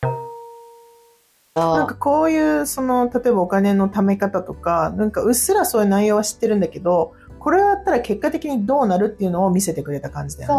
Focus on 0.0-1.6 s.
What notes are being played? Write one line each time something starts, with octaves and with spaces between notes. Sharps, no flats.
C3 A#4 A#5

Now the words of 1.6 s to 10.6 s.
なんかこういう、その、例えばお金の貯め方とか、なんかうっすらそういう内容は知ってるんだけど、これをやったら結果的にどうなるっていうのを見せてくれた感じだよね。